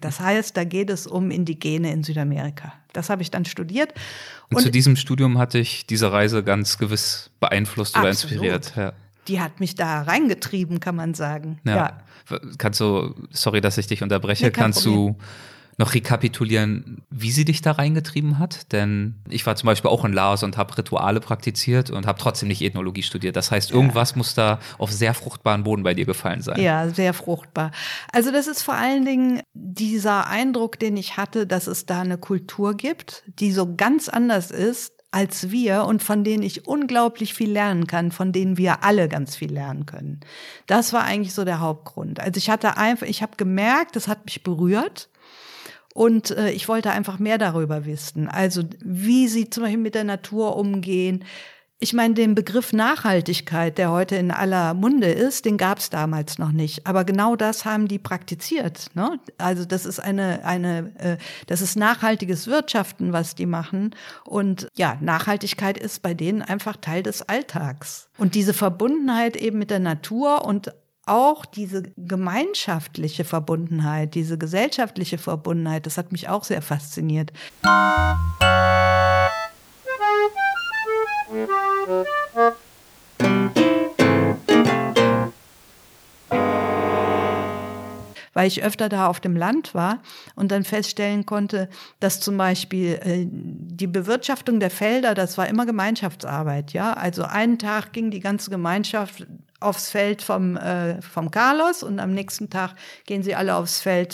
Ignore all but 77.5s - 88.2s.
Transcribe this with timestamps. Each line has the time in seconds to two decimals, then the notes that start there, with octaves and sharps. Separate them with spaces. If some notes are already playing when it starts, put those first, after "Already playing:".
77.64 G3 D#4 F#5 C6 F6
77.97 E2
78.41 F#2 C#5 E5 F#5 A5 F6 E7 F#7
79.87 C5
80.00 G#4
80.36 G5
80.56 F6
80.72 A5
80.86 A4
81.06 G#5
81.27 A2
81.48 G4
81.86 F#3
82.05 D5
82.35 A#3
83.20 B2 G3
83.56 D#4 E4 C5
83.99 G#2 C#3 E3 A3 C4
84.49 A#3 D#4 G#4
84.65 C3 A3 F5
84.96 C2 A#2 A#4 C5 C6
86.31 G2 B2 D3 D#3 G#3 B3 B4 F5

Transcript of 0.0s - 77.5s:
Das heißt, da geht es um Indigene in Südamerika. Das habe ich dann studiert. Und, Und zu diesem Studium hatte ich diese Reise ganz gewiss beeinflusst oder absolut. inspiriert. Ja. Die hat mich da reingetrieben, kann man sagen. Ja. ja. Kannst du, sorry, dass ich dich unterbreche, nee, kannst Problem. du noch rekapitulieren, wie sie dich da reingetrieben hat? Denn ich war zum Beispiel auch in Laos und habe Rituale praktiziert und habe trotzdem nicht Ethnologie studiert. Das heißt, irgendwas ja. muss da auf sehr fruchtbaren Boden bei dir gefallen sein. Ja, sehr fruchtbar. Also das ist vor allen Dingen dieser Eindruck, den ich hatte, dass es da eine Kultur gibt, die so ganz anders ist als wir und von denen ich unglaublich viel lernen kann, von denen wir alle ganz viel lernen können. Das war eigentlich so der Hauptgrund. Also ich hatte einfach, ich habe gemerkt, das hat mich berührt und äh, ich wollte einfach mehr darüber wissen. Also wie sie zum Beispiel mit der Natur umgehen. Ich meine, den Begriff Nachhaltigkeit, der heute in aller Munde ist, den gab es damals noch nicht. Aber genau das haben die praktiziert. Ne? Also das ist eine, eine, äh, das ist nachhaltiges Wirtschaften, was die machen. Und ja, Nachhaltigkeit ist bei denen einfach Teil des Alltags. Und diese Verbundenheit eben mit der Natur und auch diese gemeinschaftliche Verbundenheit, diese gesellschaftliche Verbundenheit, das hat mich auch sehr fasziniert,